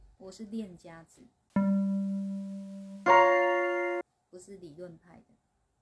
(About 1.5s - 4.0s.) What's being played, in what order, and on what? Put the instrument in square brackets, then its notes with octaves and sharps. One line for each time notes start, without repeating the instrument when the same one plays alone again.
[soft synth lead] G3
[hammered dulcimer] F4 C#5 A#5 [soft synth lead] C7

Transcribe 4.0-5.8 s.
不是理论派的。